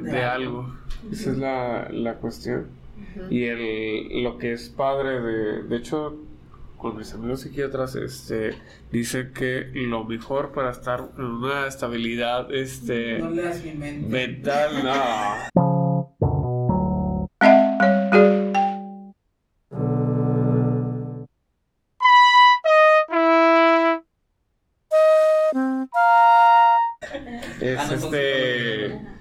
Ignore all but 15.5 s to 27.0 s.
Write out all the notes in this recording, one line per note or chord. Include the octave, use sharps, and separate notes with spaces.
C#3 F3
C#2 F#2 B2 D3
B2
D1 G1 D2 F#3
G#3 C4 D#5 E5 F#5
G3 C#5
G3 F#4 G#4 D5
G5
B1 D3
B5
D#5
E4
D#5
C4
F5 A#5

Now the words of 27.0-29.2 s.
Es Ah, este...